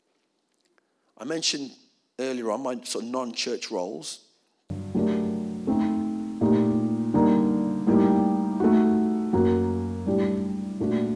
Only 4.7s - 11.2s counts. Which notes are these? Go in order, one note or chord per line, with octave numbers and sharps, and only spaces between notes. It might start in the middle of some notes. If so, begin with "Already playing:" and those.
Already playing: G2 D3 F#3
F#3 A3 D4 G4 A#4
A3 C4 D#4
A#2 A3 D#4 G4
D3 G3 A#3 D#4
A2 G3 A#3 D#4 G4
A3 D#4 F#4
F#2 F#3 A#3 F#4
A2 G3 D4 G4
A#2 A3 D4 F#4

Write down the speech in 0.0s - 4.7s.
I mentioned earlier on, my sort of non church roles.